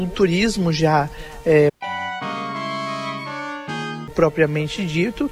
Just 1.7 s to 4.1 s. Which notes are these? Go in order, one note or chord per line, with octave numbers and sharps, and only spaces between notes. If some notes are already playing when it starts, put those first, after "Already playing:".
F#2 D5 F#5 G5 B5
C#3 G3 G#3 A#3 D#5 C#6
E4 C6
D#5
D4 C#5
D#3 A#3 F4 G#4 G6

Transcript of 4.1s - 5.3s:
propriamente dito,